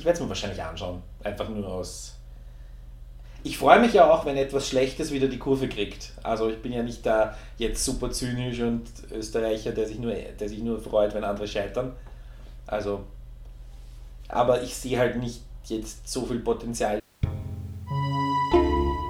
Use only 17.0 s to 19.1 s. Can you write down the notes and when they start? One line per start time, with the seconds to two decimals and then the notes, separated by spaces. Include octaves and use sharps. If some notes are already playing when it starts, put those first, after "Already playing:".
17.23 F2 G#2 C3
17.90 C#3 B5
18.51 E1 C#2 C#4 D#4 F4 A4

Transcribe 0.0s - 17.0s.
Ich werde es mir wahrscheinlich anschauen, einfach nur aus. Ich freue mich ja auch, wenn etwas Schlechtes wieder die Kurve kriegt. Also ich bin ja nicht da jetzt super zynisch und Österreicher, der sich nur, der sich nur freut, wenn andere scheitern. Also, aber ich sehe halt nicht jetzt so viel Potenzial.